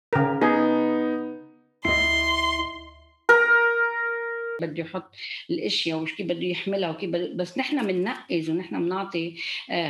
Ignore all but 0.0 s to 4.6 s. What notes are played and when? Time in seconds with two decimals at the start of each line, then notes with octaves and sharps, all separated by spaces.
0.13 C#3 A#4
0.41 B3 D#4 G#4
1.85 D2 E4 D#5 C6 C7
3.29 A#4